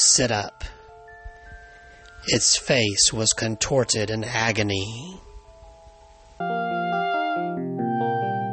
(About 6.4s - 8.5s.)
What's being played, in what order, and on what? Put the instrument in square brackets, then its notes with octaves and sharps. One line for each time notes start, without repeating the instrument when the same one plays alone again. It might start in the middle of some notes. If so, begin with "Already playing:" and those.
Already playing: [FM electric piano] F3 G4 [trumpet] F5
[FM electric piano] A#3
F3
G4
D#4
F3
C3
[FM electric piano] A#2 [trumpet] G5
[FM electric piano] A#3
G3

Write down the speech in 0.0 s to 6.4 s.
sit up. Its face was contorted in agony.